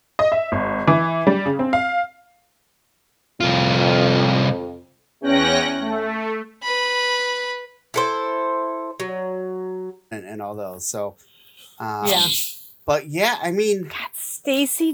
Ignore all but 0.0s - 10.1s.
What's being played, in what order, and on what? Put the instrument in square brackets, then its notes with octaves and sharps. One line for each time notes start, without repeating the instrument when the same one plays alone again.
[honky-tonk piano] D#5
E5
G#1
E3
G3
C#3
C4
F5
[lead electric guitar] C2 F4 [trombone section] F2
[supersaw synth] E2 C#4 G5 F#6 A#6
A3
[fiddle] B4 B5
[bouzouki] E4 A4 C5
F#3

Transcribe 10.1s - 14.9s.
and, and all those. So, um, Yeah. But yeah, I mean, God, Stacey